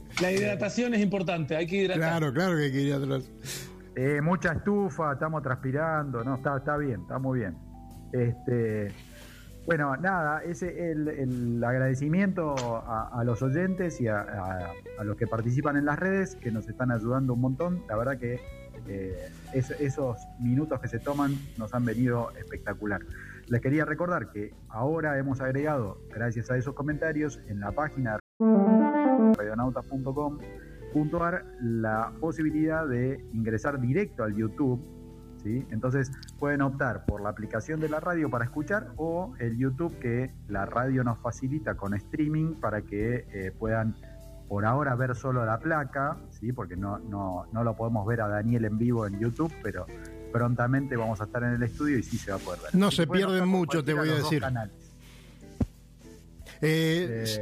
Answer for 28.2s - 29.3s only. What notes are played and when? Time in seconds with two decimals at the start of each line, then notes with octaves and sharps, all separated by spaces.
28.40 A3
28.55 G3
28.66 A3
28.79 D4
28.93 D4
29.05 C4
29.18 A3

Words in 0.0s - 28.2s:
La hidratación es importante, hay que hidratar. Claro, claro que quería atrás. Eh, mucha estufa, estamos transpirando, no, está, está bien, está muy bien. Este, bueno, nada, ese el, el agradecimiento a, los oyentes y a, a- los que participan en las redes, que nos están ayudando un montón. La verdad que eh, es- esos minutos que se toman nos han venido espectacular. Les quería recordar que ahora hemos agregado, gracias a esos comentarios, en la página de